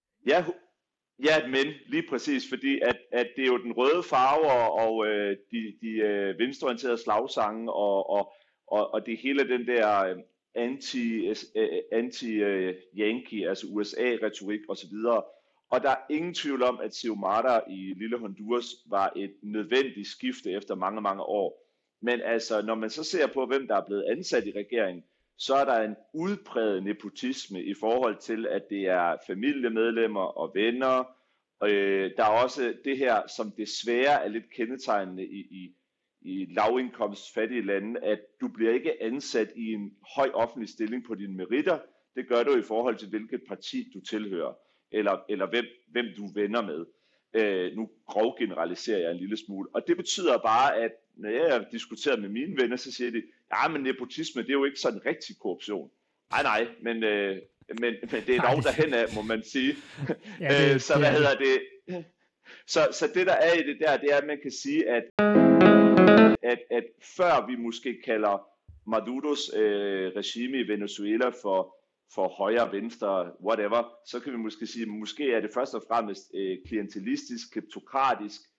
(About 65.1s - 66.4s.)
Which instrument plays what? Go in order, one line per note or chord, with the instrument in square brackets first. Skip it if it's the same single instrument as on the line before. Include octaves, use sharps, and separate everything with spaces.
[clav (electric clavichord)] G#3
[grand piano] A2 E3 C4 E4
[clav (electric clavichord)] F#3
G#3
F#3
G#3
A3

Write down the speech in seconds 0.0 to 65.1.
Ja, Ja, men lige præcis, fordi at, at det er jo den røde farve og øh, de, de øh, venstreorienterede slagsange og, og, og, og det hele den der øh, anti-Yankee, anti øh, øh altså USA-retorik osv. Og der er ingen tvivl om, at Xiomara i Lille Honduras var et nødvendigt skifte efter mange, mange år. Men altså, når man så ser på, hvem der er blevet ansat i regeringen, så er der en udpræget nepotisme i forhold til, at det er familiemedlemmer og venner. Øh, der er også det her, som desværre er lidt kendetegnende i, i, i lavindkomstfattige lande, at du bliver ikke ansat i en høj offentlig stilling på dine meritter. Det gør du i forhold til, hvilket parti du tilhører, eller, eller hvem, hvem du venner med. Øh, nu grov generaliserer jeg en lille smule. Og det betyder bare, at når jeg har diskuteret med mine venner, så siger de, ja, men nepotisme, det er jo ikke sådan rigtig korruption. Nej, nej, men, øh, men, men det er dog derhen af, må man sige. ja, det, øh, så hvad hedder det? Så, så det, der er i det der, det er, at man kan sige, at,